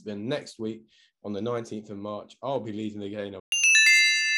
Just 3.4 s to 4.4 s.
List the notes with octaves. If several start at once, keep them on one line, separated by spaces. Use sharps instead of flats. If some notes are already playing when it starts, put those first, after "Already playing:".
F7
E7
A6
C7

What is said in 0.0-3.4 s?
Then next week, on the 19th of March, I'll be leading the game. I'll